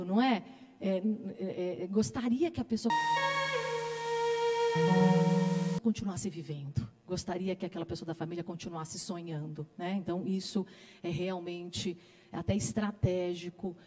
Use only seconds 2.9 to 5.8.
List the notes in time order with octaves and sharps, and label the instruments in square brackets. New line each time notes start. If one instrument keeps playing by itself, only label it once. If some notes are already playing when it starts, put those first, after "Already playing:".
Already playing: [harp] D#3 [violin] A#5
[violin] C#5
A#4
A#4
[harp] E3
F#3
E3